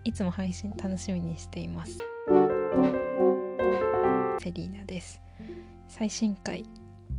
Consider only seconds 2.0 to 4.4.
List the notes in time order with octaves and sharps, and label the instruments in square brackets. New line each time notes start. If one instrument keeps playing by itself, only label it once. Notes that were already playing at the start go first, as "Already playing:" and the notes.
Already playing: [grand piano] A#4
[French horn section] D3 G3 D4 F#4 [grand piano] A4
[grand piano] C5
[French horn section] D3 F#3 C4 [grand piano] D5
[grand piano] C5
[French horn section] G3 C4 F#4
[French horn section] G3 A#3 F#4 [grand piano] C5
[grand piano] A4
F#4
[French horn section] C3 G3 C4 [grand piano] G4